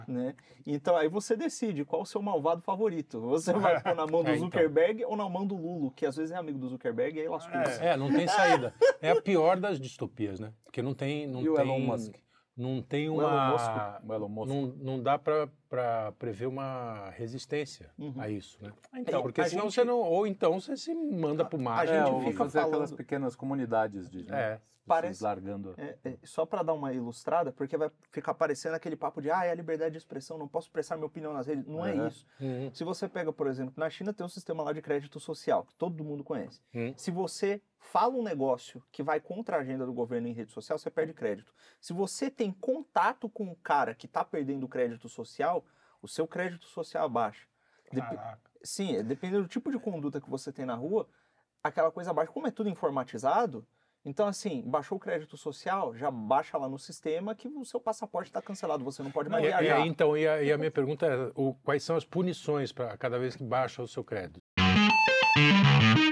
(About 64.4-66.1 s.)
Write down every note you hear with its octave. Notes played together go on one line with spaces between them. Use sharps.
F#2
G#3
A5
C5
A5
D3
G3
C#2
A2
D#4